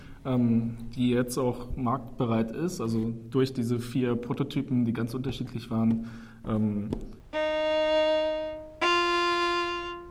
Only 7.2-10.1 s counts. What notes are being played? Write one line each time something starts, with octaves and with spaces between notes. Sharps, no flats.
D#4
F4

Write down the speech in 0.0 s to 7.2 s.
ähm, die jetzt auch marktbereit ist. Also durch diese vier Prototypen, die ganz unterschiedlich waren, ähm,